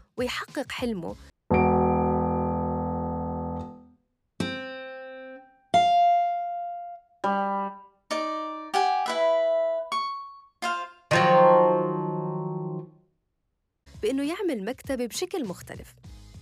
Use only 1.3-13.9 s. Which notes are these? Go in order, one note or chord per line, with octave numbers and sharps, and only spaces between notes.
E1 F#4 D7
C4
F5
G3
D#4 D5
G4 F#5 G#5
E4 B4 E5
C#6
F4 C5 F5
D#3 F3 F#3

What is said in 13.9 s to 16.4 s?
بإنه يعمل مكتبة بشكل مختلف.